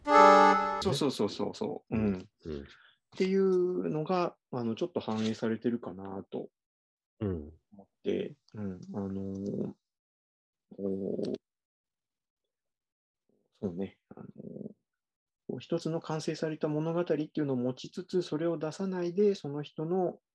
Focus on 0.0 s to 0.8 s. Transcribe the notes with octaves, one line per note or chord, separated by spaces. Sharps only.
G3 D4 G#4 A4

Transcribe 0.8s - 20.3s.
そうそうそうそうそう、うん。っうん。ていうのが、あの、ちょっと反映されてるかなとうん。思って、うん、あのーそうね、あのー一つの完成された物語っていうのを持ちつつ、それを出さないで、その人の